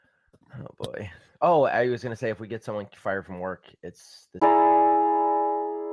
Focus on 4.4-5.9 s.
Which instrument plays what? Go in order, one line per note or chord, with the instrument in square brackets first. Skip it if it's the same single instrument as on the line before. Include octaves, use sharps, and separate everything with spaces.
[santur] E4 G#4 D5 A#5